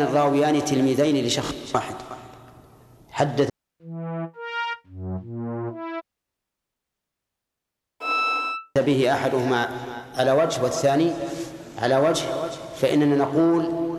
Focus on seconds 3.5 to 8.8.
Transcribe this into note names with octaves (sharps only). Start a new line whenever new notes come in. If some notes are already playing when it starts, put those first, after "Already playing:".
E3
A#4
F#2
A#2
E4
E6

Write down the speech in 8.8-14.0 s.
به أحدهما على وجه والثاني على وجه فإننا نقول